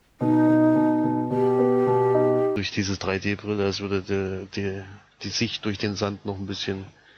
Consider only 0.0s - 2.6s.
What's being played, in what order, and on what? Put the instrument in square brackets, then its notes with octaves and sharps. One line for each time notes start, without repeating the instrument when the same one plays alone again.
[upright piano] B2 [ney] D#4
[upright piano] B2
B2
B2
[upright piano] B2 [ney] G4
[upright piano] B3
B2
D#4